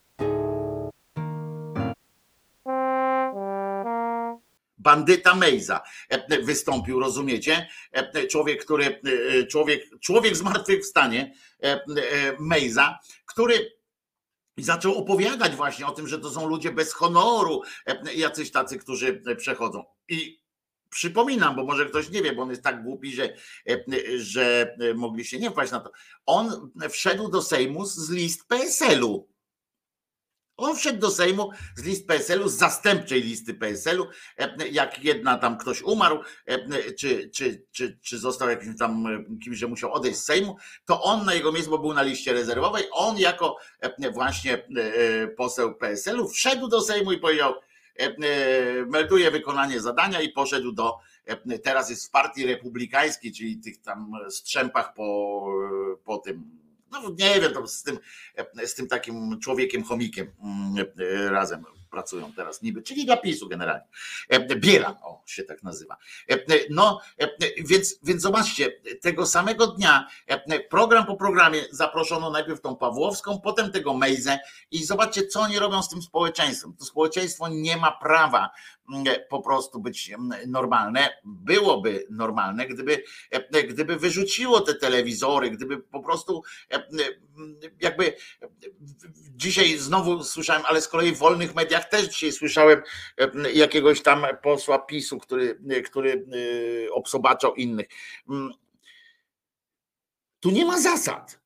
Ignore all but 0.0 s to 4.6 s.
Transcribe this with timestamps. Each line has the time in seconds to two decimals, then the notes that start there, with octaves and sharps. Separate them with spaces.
0.19 D2 A2 D#4 G#4 D5
1.16 D#3 A#3
1.75 F#2 A2 C3 D5 F5
2.68 C4
3.35 G3
3.84 A#3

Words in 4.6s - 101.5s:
bandyta Mejza wystąpił, rozumiecie? Człowiek, który, człowiek, człowiek zmartwychwstanie, Mejza, który zaczął opowiadać właśnie o tym, że to są ludzie bez honoru, jacyś tacy, którzy przechodzą. I Przypominam, bo może ktoś nie wie, bo on jest tak głupi, że, e, że mogli się nie wpaść na to. On wszedł do Sejmu z list PSL-u. On wszedł do Sejmu z list PSL-u, z zastępczej listy PSL-u, e, jak jedna tam ktoś umarł, e, czy, czy, czy, czy został jakimś tam kimś, że musiał odejść z Sejmu, to on na jego miejscu, bo był na liście rezerwowej, on jako właśnie poseł PSL-u wszedł do Sejmu i powiedział, E, e, melduje wykonanie zadania i poszedł do, e, teraz jest w partii republikańskiej, czyli tych tam strzępach po, po tym, no nie wiem, z tym, z tym takim człowiekiem chomikiem mm, razem pracują teraz niby, czyli dla PiSu generalnie. Bielan, o się tak nazywa. No, więc, więc zobaczcie, tego samego dnia, program po programie zaproszono najpierw tą Pawłowską, potem tego Mejzę i zobaczcie, co oni robią z tym społeczeństwem. To społeczeństwo nie ma prawa po prostu być normalne. Byłoby normalne, gdyby, gdyby wyrzuciło te telewizory, gdyby po prostu jakby dzisiaj znowu słyszałem, ale z kolei w wolnych mediach też dzisiaj słyszałem jakiegoś tam posła PiSu, który, który e, obsobaczał innych. Mm. Tu nie ma zasad.